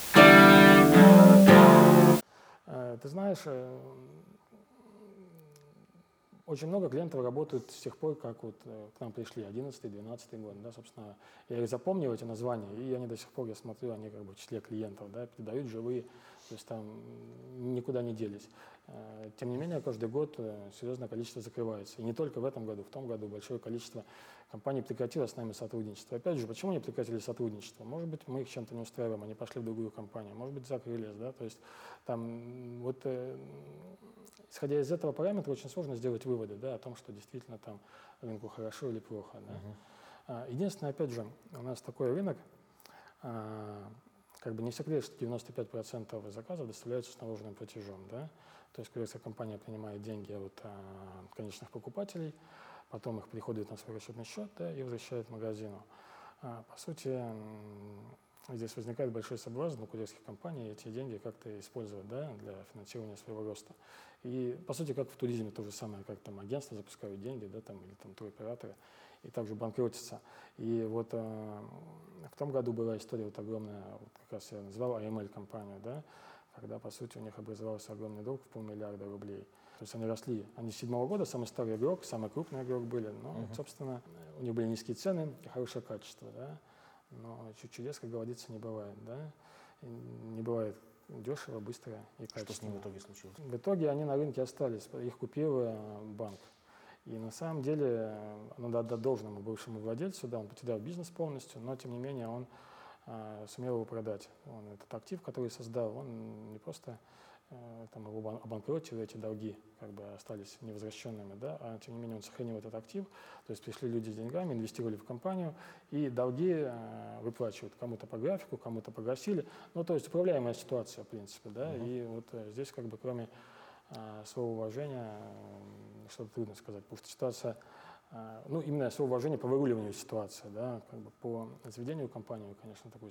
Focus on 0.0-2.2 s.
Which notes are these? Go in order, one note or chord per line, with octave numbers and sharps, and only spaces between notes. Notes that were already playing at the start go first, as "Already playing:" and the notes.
E2 D3 G3 D5
F2 G3
D2 F3 G4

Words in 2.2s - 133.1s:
Э, Ты знаешь, э, очень много клиентов работают с тех пор, как вот э, к нам пришли 11-12 год, да, собственно, я их запомнил, эти названия, и они до сих пор, я смотрю, они как бы в числе клиентов, да, передают живые, то есть там никуда не делись. Э, Тем не менее, каждый год э, серьезное количество закрывается. И не только в этом году, в том году большое количество компаний прекратило с нами сотрудничество. Опять же, почему они прекратили сотрудничество? Может быть, мы их чем-то не устраиваем, они пошли в другую компанию, может быть, закрылись, да, то есть там вот исходя из этого параметра очень сложно сделать выводы, да, о том, что действительно там рынку хорошо или плохо, да. А, Единственное, опять же, у нас такой рынок, а, как бы не секрет, что 95% заказов доставляются с наложенным платежом, да, то есть курьерская компания принимает деньги от а, конечных покупателей, потом их приходит на свой расчетный счет, да, и возвращает магазину. А, по сути, здесь возникает большой соблазн у курьерских компаний эти деньги как-то использовать, да, для финансирования своего роста. И, по сути, как в туризме, то же самое, как там агентства запускают деньги, да, там, или там туроператоры, и также банкротятся. И вот э, в том году была история вот огромная, вот как раз я называл AML-компанию, да, когда, по сути, у них образовался огромный долг в полмиллиарда рублей. То есть они росли, они с седьмого года самый старый игрок, самый крупный игрок были, но, собственно, у них были низкие цены и хорошее качество, да, но чудес, как говорится, не бывает, да, не бывает дешево, быстро и что с качественно. ним в итоге случилось? В итоге они на рынке остались, их купил банк. И на самом деле, э, надо отдать должному бывшему владельцу, да, он потерял бизнес полностью, но тем не менее он э, сумел его продать. Он этот актив, который создал, он не просто там его бан- обанкротил, эти долги как бы остались невозвращенными, да, а тем не менее он сохранил этот актив, то есть пришли люди с деньгами, инвестировали в компанию, и долги э, выплачивают кому-то по графику, кому-то погасили, ну, то есть управляемая ситуация, в принципе, да, и вот э, здесь как бы кроме а, своего уважения, что-то трудно сказать, потому что ситуация, ну, именно своего уважения по выруливанию ситуации, да, как бы по заведению компании, конечно, такую